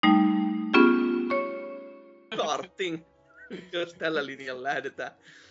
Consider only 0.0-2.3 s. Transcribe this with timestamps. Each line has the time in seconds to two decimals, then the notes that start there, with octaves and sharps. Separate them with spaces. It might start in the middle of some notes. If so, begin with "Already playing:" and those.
0.03 G3 A3 D#4
0.74 B3 C#4 F4 G4 G#4
1.30 C#5 C#6